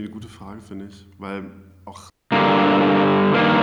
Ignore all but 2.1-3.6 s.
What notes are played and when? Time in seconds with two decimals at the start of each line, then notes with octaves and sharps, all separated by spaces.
2.32 G2 D3 A#3
3.34 G2 D#3 A#3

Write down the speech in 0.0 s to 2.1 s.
eine gute Frage, finde ich. Weil auch